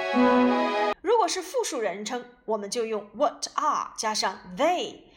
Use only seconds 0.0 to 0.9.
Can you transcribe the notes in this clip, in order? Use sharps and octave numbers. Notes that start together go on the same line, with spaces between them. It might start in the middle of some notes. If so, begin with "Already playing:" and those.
Already playing: F#4 C#5 E5 G#5
B3
E4 G#4 D#5 G#5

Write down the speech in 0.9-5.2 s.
如果是复数人称，我们就用 What are 加上 they。